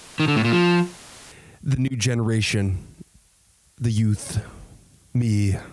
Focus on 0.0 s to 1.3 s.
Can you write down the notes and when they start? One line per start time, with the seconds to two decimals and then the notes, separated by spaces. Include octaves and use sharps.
0.20 D#3
0.28 D3
0.36 A2
0.44 A#2
0.53 F3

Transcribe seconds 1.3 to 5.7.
the new generation, the youth, me,